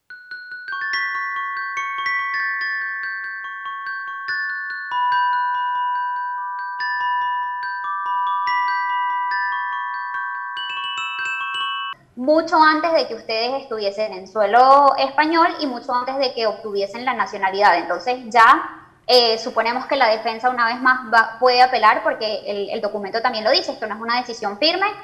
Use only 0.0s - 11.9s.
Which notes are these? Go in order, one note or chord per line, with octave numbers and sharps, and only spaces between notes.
F#6
F#6
F#6
C#6 G6
A6
C#6 B6
C#6
C#6
G6
C#6 C#7
C#6
B6
C#6
A6
G6
C#6 A6
G6
G6
G6
C#6
C#6
G6
C#6
F#6 A6
F#6
F#6
B5
B5 G6
F#6
B5
B5
G6
G6
D6
G6
B5 A6
B5
B5
B5
G6
D6
B5
D6
B5 B6
G6
B5
B5
G6 A6
C#6
C#6
G6
C#6 G6
G6
G6 F#7
E7
C#6
F#7
E6 E7
G6
E7
C#6
F#7
C#6